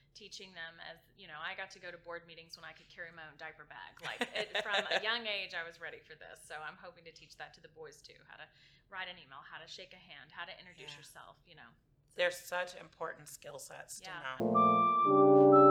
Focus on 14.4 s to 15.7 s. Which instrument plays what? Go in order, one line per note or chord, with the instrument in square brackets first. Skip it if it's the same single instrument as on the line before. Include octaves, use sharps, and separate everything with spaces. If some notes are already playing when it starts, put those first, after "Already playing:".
Already playing: [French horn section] A#2 F3 A3
[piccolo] D6
[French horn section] C#3 G3 D4 G4
[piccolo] E6